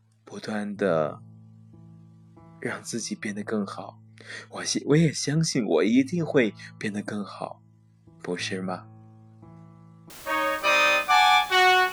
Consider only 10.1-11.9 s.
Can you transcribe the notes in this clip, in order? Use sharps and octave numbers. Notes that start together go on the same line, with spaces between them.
D#4 C#5
G3 C4 D#4 G4 D5 D#6
F#5 G#5 A5 D6
F#4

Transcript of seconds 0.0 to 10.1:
不断的让自己变得更好。我信，我也相信，我一定会变得更好，不是吗？